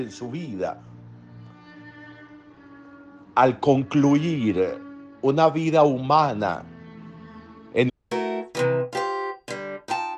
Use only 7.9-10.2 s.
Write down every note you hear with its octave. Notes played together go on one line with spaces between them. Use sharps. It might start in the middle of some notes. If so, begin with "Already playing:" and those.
A3 E4 F#4 A#4
C3 D#3 E3
F4 G4 C5
D3 G3
D#4 F4 G5 A5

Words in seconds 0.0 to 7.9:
en su vida, al concluir una vida humana en